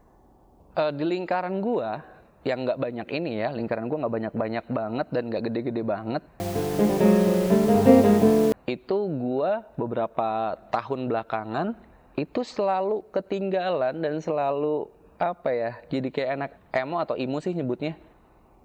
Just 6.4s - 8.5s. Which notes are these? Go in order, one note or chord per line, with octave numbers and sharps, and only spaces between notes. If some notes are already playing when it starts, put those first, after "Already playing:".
Already playing: G2 F3
D3
F3 G#3
G3
F3 F#3 G#3
F3
D3 G3 A3
G#3 A#3
G2
A#3 C4
F3
G#3 A#3
D3 A3 B3